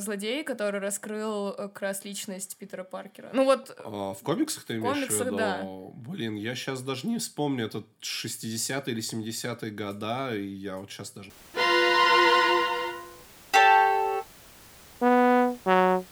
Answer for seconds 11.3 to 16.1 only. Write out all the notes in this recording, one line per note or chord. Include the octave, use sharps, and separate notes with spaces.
F4 B4 A#5 C6
G4 A4 C#5 A5
B3
F#3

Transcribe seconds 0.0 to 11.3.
злодей, который раскрыл э, как раз личность Питера Паркера. Ну вот, А, в комиксах ты имеешь в комиксах, виду? да. Блин, я сейчас даже не вспомню, это 60-е или 70-е года, и я вот сейчас даже